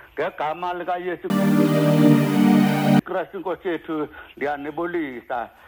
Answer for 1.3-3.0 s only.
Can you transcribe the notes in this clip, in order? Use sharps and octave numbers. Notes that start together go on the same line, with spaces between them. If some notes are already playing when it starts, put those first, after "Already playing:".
Already playing: D#3 G3 A#3 D4 D5
D#5
D3 G3 A#3 D4 D#5
F#5
G5